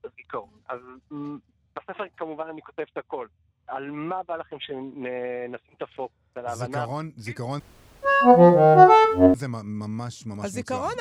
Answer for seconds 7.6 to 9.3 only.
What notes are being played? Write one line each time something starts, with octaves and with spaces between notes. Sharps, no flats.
C#5
B3
F3
D#3
F#4
A4
F#2